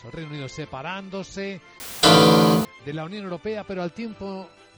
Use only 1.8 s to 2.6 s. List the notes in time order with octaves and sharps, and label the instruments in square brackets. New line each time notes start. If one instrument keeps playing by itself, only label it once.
[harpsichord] A1 D3 D#3 B4 F5 G5